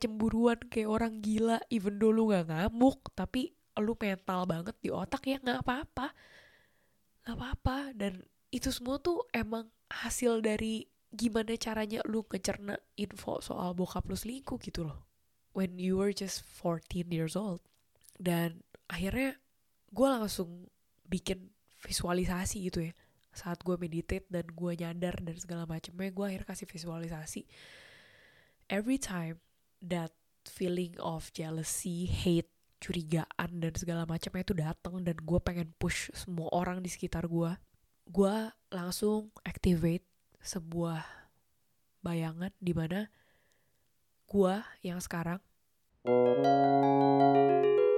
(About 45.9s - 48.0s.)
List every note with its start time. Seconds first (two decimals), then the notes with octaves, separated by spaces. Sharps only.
46.06 B2 B4
46.26 D5
46.35 C#3
46.44 F5
46.64 F#5
46.83 G#5
47.01 F#5
47.20 F5
47.35 G#4
47.49 F#4
47.63 G#4
47.78 B4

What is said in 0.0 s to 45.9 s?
cemburuan kayak orang gila, even though lu gak ngamuk, tapi lu mental banget di otak ya gak apa-apa. Gak apa-apa. Dan itu semua tuh emang hasil dari gimana caranya lu ngecerna info soal bokap lu selingkuh gitu loh when you were just 14 years old. Dan akhirnya gue langsung bikin visualisasi gitu ya. Saat gue meditate dan gue nyadar dan segala macamnya gue akhirnya kasih visualisasi. Every time that feeling of jealousy hate curigaan dan segala macamnya itu datang dan gue pengen push semua orang di sekitar gue gue langsung activate sebuah bayangan di mana gue yang sekarang